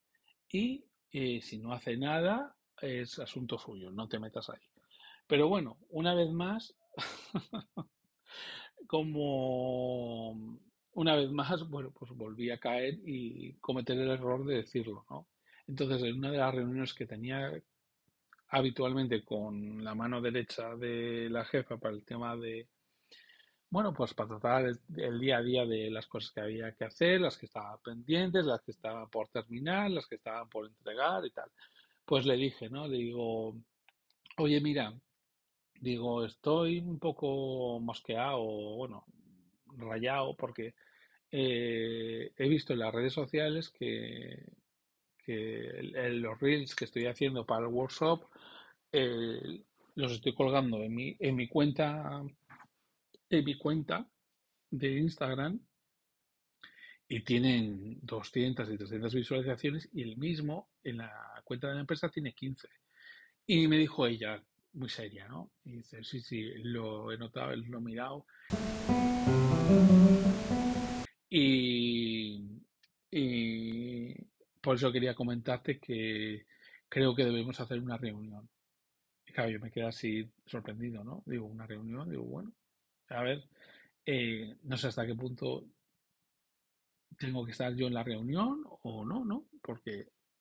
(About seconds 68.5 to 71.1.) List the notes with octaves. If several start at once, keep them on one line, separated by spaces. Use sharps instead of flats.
A3
B3
C3
E3
G3
F#3
F#3
G3
A3
B3
B3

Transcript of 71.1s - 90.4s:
y, y por eso quería comentarte que creo que debemos hacer una reunión. Y claro, yo me quedé así sorprendido, ¿no? Digo, una reunión, digo, bueno, a ver, eh, no sé hasta qué punto tengo que estar yo en la reunión o no, ¿no? Porque